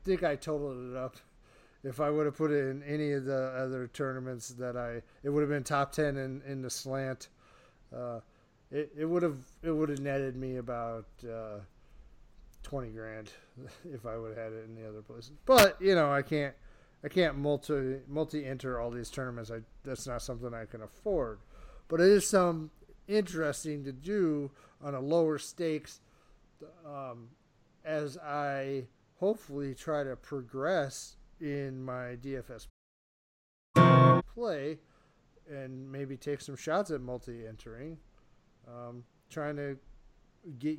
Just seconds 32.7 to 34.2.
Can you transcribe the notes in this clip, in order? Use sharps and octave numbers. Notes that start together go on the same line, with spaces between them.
C3 D#3 F3 C#6